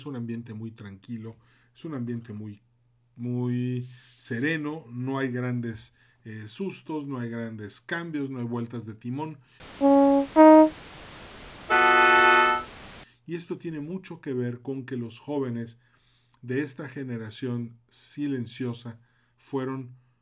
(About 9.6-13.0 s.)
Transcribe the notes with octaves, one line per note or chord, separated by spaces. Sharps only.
C#4
D#4
B3 F4 F#4 A4 D#5 A5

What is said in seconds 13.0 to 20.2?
Y esto tiene mucho que ver con que los jóvenes de esta generación silenciosa fueron